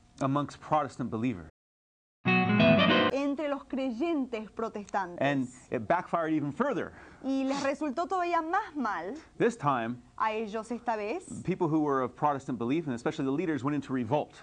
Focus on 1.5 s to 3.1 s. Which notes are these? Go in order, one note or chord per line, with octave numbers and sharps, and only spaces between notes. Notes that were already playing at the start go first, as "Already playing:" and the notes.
B2 F#3 F#4
A#2 G#3
E2 A2 D#3 B3 B4 E5
G2 F#3 D5 D#5
A#3 D#4 F#4 B4 C5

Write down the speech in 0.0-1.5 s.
amongst Protestant believers.